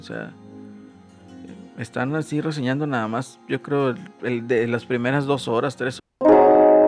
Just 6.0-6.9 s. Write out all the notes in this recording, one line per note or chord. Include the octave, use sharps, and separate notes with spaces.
F#3 C4 D#4 G#4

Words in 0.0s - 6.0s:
O sea, están así reseñando nada más, yo creo, el, el de las primeras dos horas, tres